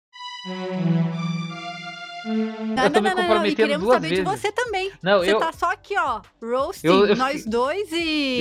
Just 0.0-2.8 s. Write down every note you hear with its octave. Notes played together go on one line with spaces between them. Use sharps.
B5
F#3
E3
D6
F5
F5
A3